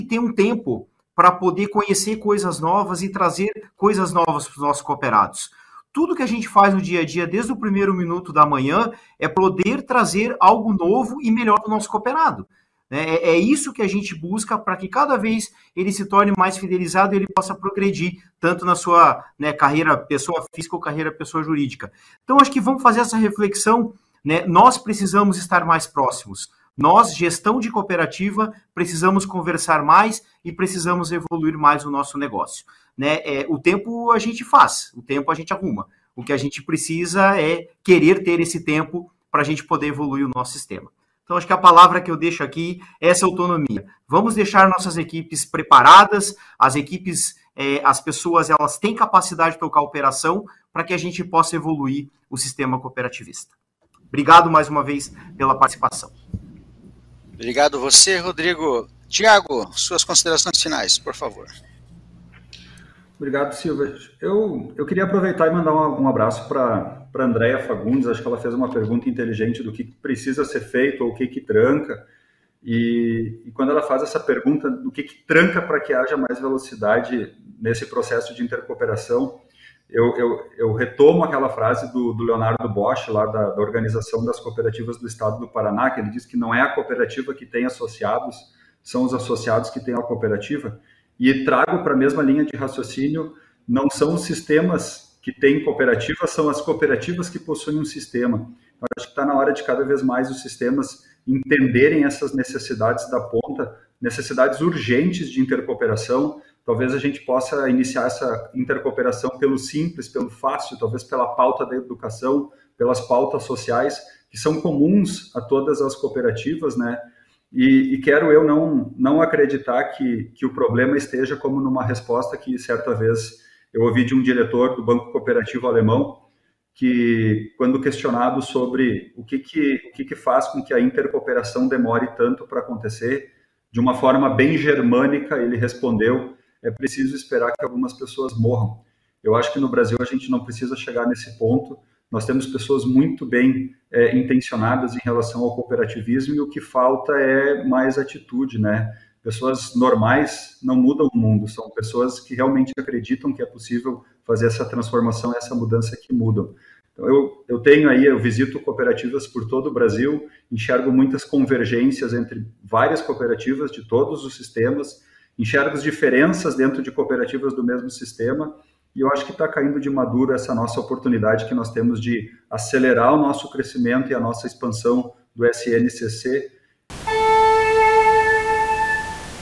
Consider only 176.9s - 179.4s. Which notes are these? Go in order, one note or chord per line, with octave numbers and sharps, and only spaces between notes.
A4 A5